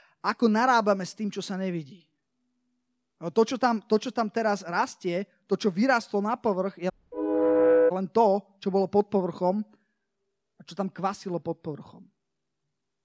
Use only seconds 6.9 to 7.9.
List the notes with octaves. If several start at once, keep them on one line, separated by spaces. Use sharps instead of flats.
D#4 G#4 B4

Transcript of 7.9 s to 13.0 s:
len to, čo bolo pod povrchom a čo tam kvasilo pod povrchom.